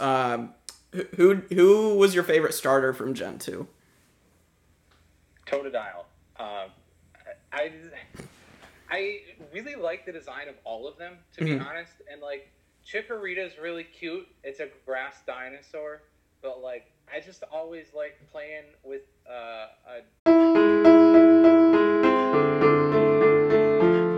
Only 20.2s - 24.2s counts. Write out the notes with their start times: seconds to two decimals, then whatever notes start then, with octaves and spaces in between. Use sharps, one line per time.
20.26 E4
20.55 G#3
20.85 E4
21.14 E4
21.44 E4
21.73 G#3
22.03 C4
22.33 D3
22.61 D3
22.92 A3
23.21 D3
23.50 A3
23.80 F3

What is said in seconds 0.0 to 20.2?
Uh, who who was your favorite starter from Gen 2? Totodile. Um, I I really like the design of all of them, to be Mhm. honest. And like Chikorita is really cute. It's a grass dinosaur, but like I just always like playing with uh, an